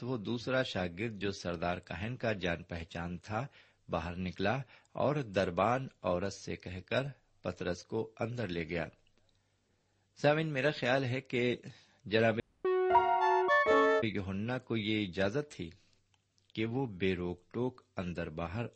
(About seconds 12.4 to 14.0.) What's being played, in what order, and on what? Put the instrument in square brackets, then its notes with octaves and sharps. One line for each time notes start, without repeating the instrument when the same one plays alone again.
[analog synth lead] F#4
[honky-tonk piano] F5 A#5
[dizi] A5
[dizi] D5 [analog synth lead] C#6
[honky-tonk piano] C#4 D#5 [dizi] A4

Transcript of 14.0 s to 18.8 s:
یوہنا کو یہ اجازت تھی کہ وہ بے روک ٹوک اندر باہر